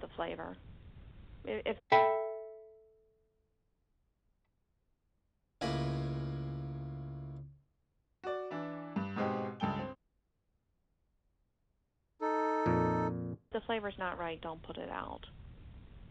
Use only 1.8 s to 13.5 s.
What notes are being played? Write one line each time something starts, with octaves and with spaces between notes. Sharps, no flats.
A4 E5 G5 B5
C#2 A2 A#3 G#5 A#5 B5
F#4 D5
E3 D4 E4
G2
G#2 B2 G#3 C4 G4
C#2 G2 A4 G5 G7
C4
D#4 A4
F2 A#2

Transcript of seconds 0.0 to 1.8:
the flavor. If